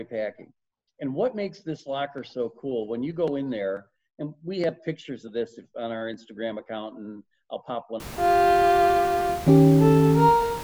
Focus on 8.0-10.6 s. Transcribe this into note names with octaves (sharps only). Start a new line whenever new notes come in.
F4 G4
D#3 C#4 G4
A4
A#4 A#5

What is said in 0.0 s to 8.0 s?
Packing. And what makes this locker so cool when you go in there, and we have pictures of this on our Instagram account, and I'll pop one